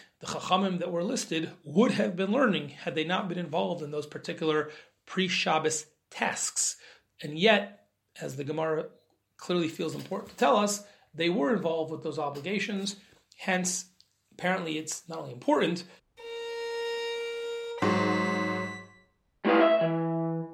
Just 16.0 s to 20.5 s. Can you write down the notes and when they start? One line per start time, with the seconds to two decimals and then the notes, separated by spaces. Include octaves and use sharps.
16.24 A#4
17.82 G#2 F#3 B6
19.45 G3 A3 E4 B4 F5
19.61 E5
19.81 E3